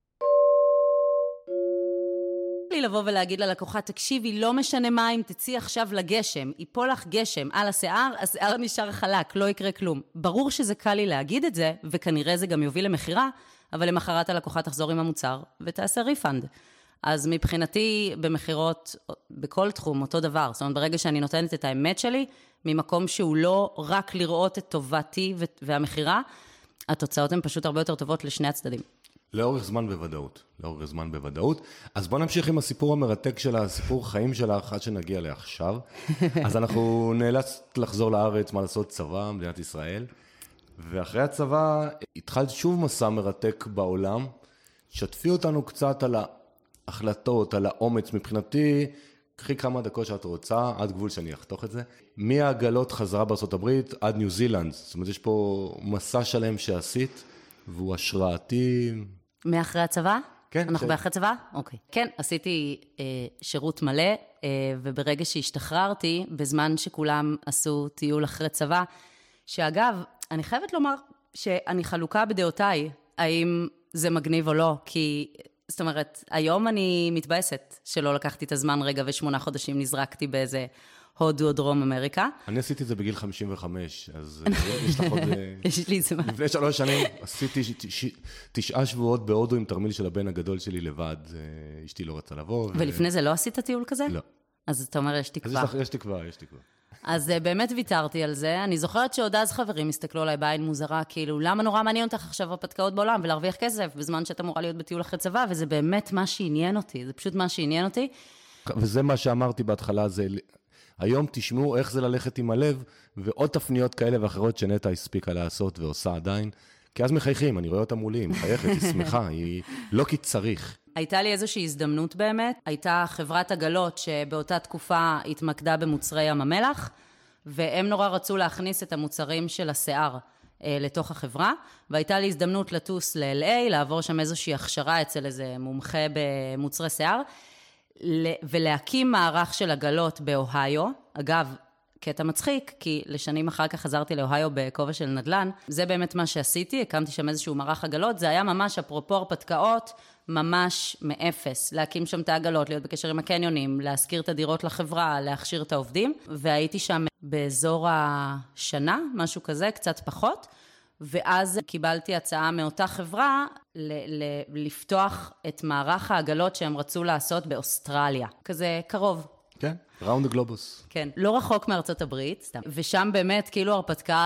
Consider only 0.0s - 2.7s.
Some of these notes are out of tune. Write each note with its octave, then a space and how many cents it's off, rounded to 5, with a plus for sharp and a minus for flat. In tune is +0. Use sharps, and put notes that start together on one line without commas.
B4 -15 D5 -25 C6 +25
F4 +10 C#5 +0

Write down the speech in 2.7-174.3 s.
לי לבוא ולהגיד ללקוחה, תקשיבי, לא משנה מה אם תצאי עכשיו לגשם, ייפול לך גשם על השיער, השיער נשאר חלק, לא יקרה כלום. ברור שזה קל לי להגיד את זה, וכנראה זה גם יוביל למכירה, אבל למחרת הלקוחה תחזור עם המוצר ותעשה refund. אז מבחינתי, במכירות, בכל תחום, אותו דבר. זאת אומרת, ברגע שאני נותנת את האמת שלי, ממקום שהוא לא רק לראות את טובתי והמכירה, התוצאות הן פשוט הרבה יותר טובות לשני הצדדים. לאורך זמן בוודאות, לאורך זמן בוודאות. אז בוא נמשיך עם הסיפור המרתק של הסיפור חיים שלך עד שנגיע לעכשיו. אז אנחנו נאלצת לחזור לארץ, מה לעשות, צבא, מדינת ישראל. ואחרי הצבא התחלת שוב מסע מרתק בעולם. שתפי אותנו קצת על ההחלטות, על האומץ. מבחינתי, קחי כמה דקות שאת רוצה, עד גבול שאני אחתוך את זה. מהעגלות חזרה בארה"ב עד ניו זילנד. זאת אומרת, יש פה מסע שלם שעשית, והוא השראתי. מאחרי הצבא? כן. אנחנו ש... באחרי צבא? אוקיי. כן, עשיתי אה, שירות מלא, אה, וברגע שהשתחררתי, בזמן שכולם עשו טיול אחרי צבא, שאגב, אני חייבת לומר שאני חלוקה בדעותיי, האם זה מגניב או לא, כי זאת אומרת, היום אני מתבאסת שלא לקחתי את הזמן רגע ושמונה חודשים נזרקתי באיזה הודו או דרום אמריקה. אני עשיתי את זה בגיל 55, אז אה, יש לך עוד... אה, יש לי זמן. לפני שלוש שנים עשיתי תשעה שבועות בהודו עם תרמיל של הבן הגדול שלי לבד, אה, אשתי לא רצה לבוא. ולפני זה לא עשית טיול כזה? לא. אז אתה אומר, יש תקווה. אז יש תקווה, יש תקווה. אז אה, באמת ויתרתי על זה. אני זוכרת שעוד אז חברים הסתכלו עליי בעין מוזרה, כאילו, למה נורא מעניין אותך עכשיו הרפתקאות בעולם ולהרוויח כסף בזמן שאת אמורה להיות בטיול אחרי צבא, וזה באמת מה שעניין אותי, זה פשוט מה שעניין אותי. וזה מה שאמרתי בהתחלה, זה היום תשמעו איך זה ללכת עם הלב, ועוד תפניות כאלה ואחרות שנטע הספיקה לעשות ועושה עדיין. כי אז מחייכים, אני רואה אותה מולי, היא מחייכת, היא שמחה, היא לא כי צריך. הייתה לי איזושהי הזדמנות באמת, הייתה חברת עגלות שבאותה תקופה התמקדה במוצרי ים המלח, והם נורא רצו להכניס את המוצרים של השיער אה, לתוך החברה, והייתה לי הזדמנות לטוס ל-LA, לעבור שם איזושהי הכשרה אצל איזה מומחה במוצרי שיער, ולהקים מערך של עגלות באוהיו. אגב, קטע מצחיק, כי לשנים אחר כך חזרתי לאוהיו בכובע של נדל"ן. זה באמת מה שעשיתי, הקמתי שם איזשהו מערך עגלות, זה היה ממש אפרופו הרפתקאות, ממש מאפס. להקים שם את העגלות, להיות בקשר עם הקניונים, להשכיר את הדירות לחברה, להכשיר את העובדים, והייתי שם באזור השנה, משהו כזה, קצת פחות. ואז קיבלתי הצעה מאותה חברה ל- ל- לפתוח את מערך העגלות שהם רצו לעשות באוסטרליה. כזה קרוב, כן, ראונד הגלובוס. כן, לא רחוק מארצות הברית, סתם. ושם באמת, כאילו הרפתקה